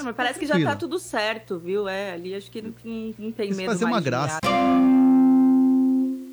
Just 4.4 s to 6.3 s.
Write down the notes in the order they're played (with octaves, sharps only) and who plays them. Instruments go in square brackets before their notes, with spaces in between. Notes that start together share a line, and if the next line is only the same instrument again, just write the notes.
[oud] C4 F4 D5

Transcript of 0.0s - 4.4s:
mas parece que já tá tudo certo, viu? É, ali acho que não, não- não tem Quis medo fazer mais uma de graça,